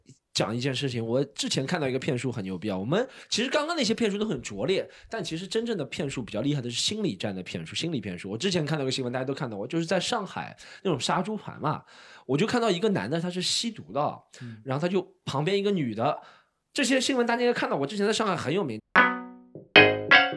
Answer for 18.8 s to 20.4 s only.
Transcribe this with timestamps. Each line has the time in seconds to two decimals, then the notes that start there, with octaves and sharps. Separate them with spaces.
18.96 F#3 B3
19.76 G#1 G#4 C5 D#5 F#5
20.11 C#4 C5 F5 F#5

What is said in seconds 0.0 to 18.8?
讲一件事情，我之前看到一个骗术很牛逼啊。我们其实刚刚那些骗术都很拙劣，但其实真正的骗术比较厉害的是心理战的骗术，心理骗术。我之前看到一个新闻，大家都看到过，就是在上海那种杀猪盘嘛，我就看到一个男的他是吸毒的，然后他就旁边一个女的。这些新闻大家应该看到我，之前在上海很有名。